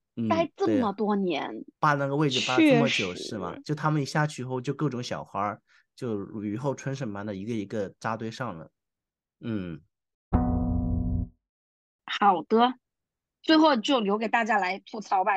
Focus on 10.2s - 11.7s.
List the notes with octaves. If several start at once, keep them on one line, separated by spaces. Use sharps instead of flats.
E1 A1 F2 B3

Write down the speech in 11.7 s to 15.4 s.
好的，最后就留给大家来吐槽吧。